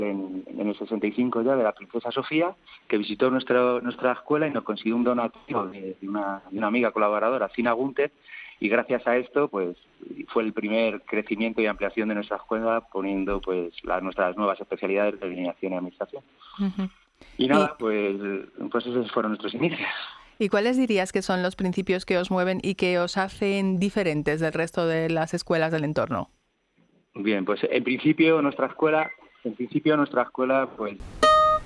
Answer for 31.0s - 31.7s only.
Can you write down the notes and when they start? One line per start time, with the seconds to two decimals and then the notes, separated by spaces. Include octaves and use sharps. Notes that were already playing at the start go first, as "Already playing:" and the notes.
31.23 D#5